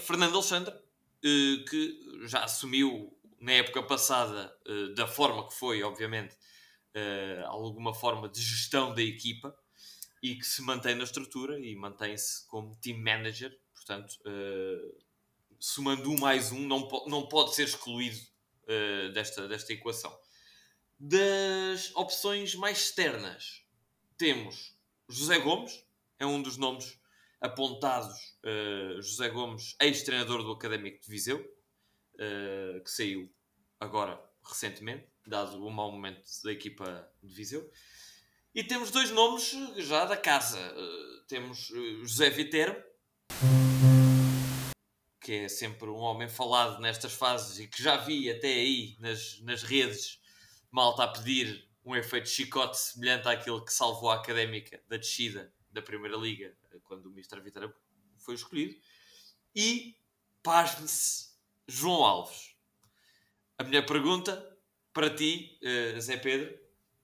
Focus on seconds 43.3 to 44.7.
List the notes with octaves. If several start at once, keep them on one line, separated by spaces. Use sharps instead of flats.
C3
C3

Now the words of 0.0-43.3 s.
Fernando Alexandre, uh, que já assumiu na época passada, uh, da forma que foi, obviamente, alguma forma de gestão da equipa e que se mantém na estrutura e mantém-se como team manager. Portanto, somando um mais um, não, po não pode ser excluído desta, desta equação. Das opções mais externas, temos José Gomes, é um dos nomes apontados uh, José Gomes, ex-treinador do Académico de Viseu, uh, que saiu agora recentemente, dado o mau momento da equipa de Viseu. E temos dois nomes já da casa. Uh, temos José Viterbo,